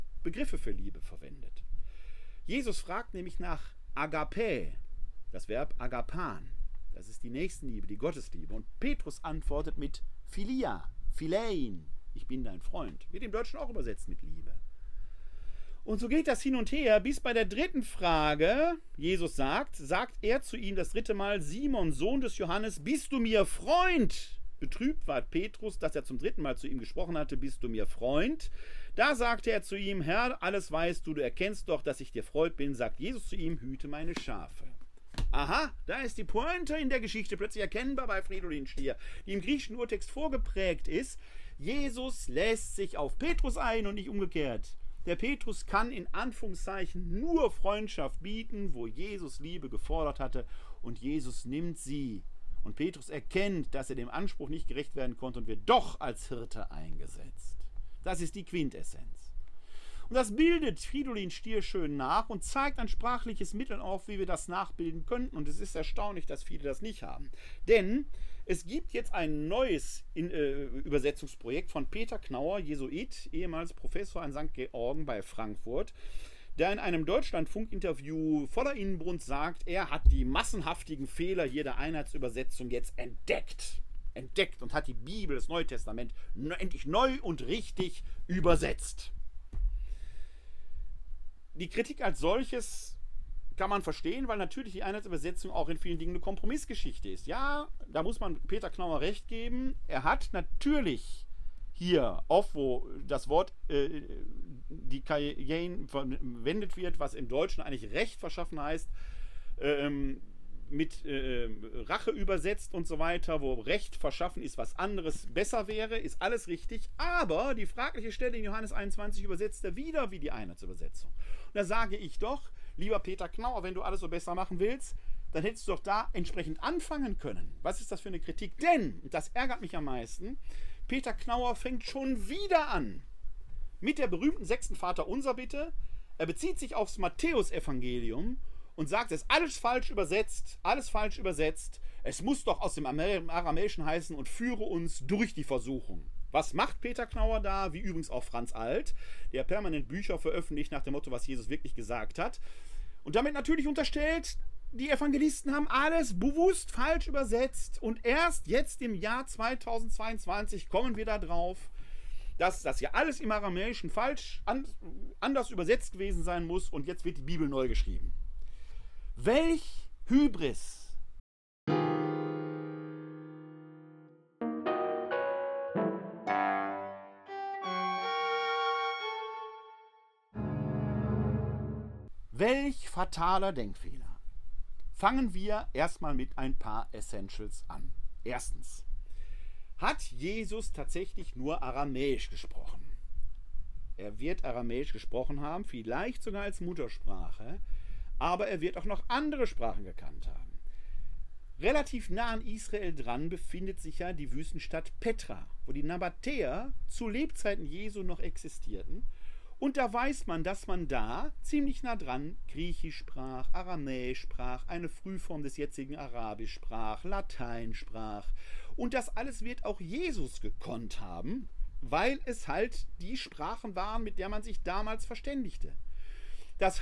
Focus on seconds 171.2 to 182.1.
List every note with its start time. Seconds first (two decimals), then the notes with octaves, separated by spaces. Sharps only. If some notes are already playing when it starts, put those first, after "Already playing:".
171.67 D#3 F3 B3 F4 G4 G#4
174.41 A#3 D#4
174.66 F4 F#4 A#4 D#5 G5
175.11 B4 C#5 G#5 F#6
175.75 E3 F3 G3 A3 E4
176.27 G2 F#5
177.27 G4
177.64 F#3 G5 C#6
178.00 A#4
179.01 A4
180.35 D2 G#2 B2 G#3